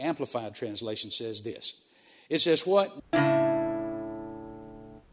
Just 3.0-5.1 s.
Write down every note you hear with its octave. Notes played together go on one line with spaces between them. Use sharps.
A2 C#3 D4 E4